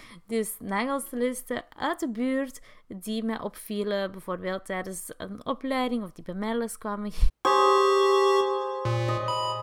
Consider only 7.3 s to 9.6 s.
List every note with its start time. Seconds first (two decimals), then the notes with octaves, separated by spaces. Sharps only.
7.45 G4 G#4 C5 C#6
8.85 A#2
9.08 D#5
9.28 B5